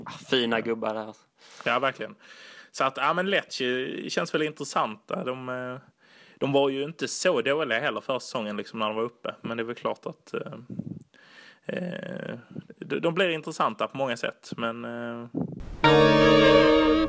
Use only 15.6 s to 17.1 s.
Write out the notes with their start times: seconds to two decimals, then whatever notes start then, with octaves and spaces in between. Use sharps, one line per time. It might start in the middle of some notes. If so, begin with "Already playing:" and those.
15.84 D3 A3 D#4 A#4 C#5 D5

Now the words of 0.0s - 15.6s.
Ah, Fina gubbar där. Ja, verkligen. Så att, ja men Lecce känns väl intressanta. De, de var ju inte så dåliga heller förra säsongen liksom när de var uppe. Men det är väl klart att eh, eh, de de blir intressanta på många sätt. Men eh,